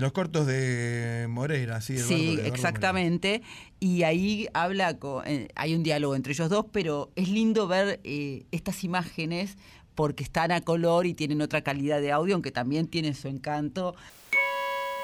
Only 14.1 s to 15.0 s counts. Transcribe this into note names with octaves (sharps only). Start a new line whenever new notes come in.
C#5 B5 C#7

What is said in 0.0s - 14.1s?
los cortos de Moreira, sí. Eduardo, Sí, exactamente. Y ahí habla, con, eh, hay un diálogo entre ellos dos, pero es lindo ver eh, estas imágenes porque están a color y tienen otra calidad de audio, aunque también tiene su encanto